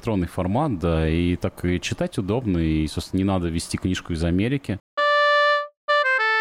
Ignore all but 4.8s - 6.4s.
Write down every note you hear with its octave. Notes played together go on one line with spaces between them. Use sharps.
D5
D5
C5
A4